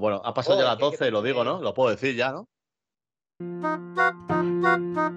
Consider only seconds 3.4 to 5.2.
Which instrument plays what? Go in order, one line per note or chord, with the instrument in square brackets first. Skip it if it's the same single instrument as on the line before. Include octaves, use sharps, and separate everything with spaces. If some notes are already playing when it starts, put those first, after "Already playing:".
Already playing: [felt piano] F3 F4
[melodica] D#4
F#4 B4 F5
[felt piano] F3 F4 [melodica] D#4
[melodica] F#4 B4 F5
D#4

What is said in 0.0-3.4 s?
Bueno, ha pasado ya las 12, lo digo, ¿no? Lo puedo decir ya, ¿no?